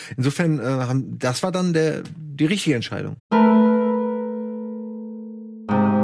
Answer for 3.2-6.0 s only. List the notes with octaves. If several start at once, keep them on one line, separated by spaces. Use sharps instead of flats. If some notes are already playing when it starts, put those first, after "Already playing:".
A3 A#4 B4
G#2 C3